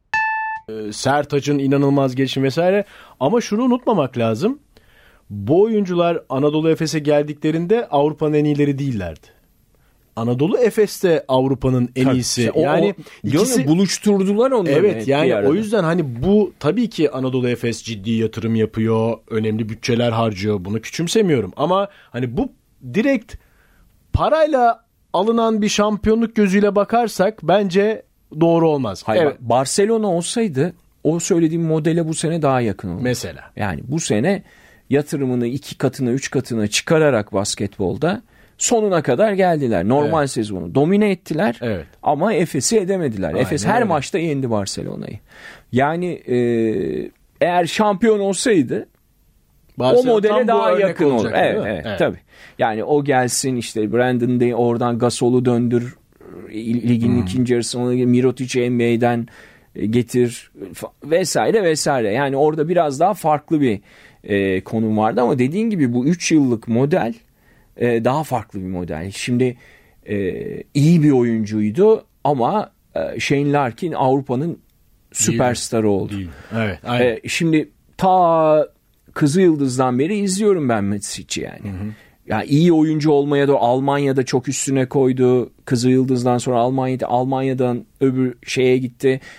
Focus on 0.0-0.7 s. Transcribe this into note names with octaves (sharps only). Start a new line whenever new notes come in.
A5